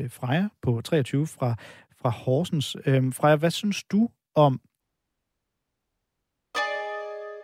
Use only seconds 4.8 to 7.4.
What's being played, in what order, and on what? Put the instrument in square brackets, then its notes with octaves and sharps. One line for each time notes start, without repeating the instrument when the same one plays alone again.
[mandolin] G#4 D5 D#5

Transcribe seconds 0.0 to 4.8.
øh, Freja, på 23 fra fra Horsens. Øhm, Freja, hvad synes du om